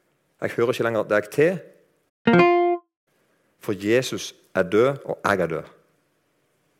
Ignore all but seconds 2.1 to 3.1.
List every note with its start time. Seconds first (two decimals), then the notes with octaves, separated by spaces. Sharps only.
2.27 A#3
2.33 F3
2.39 F4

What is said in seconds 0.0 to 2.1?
Jeg hører ikke lenger deg til,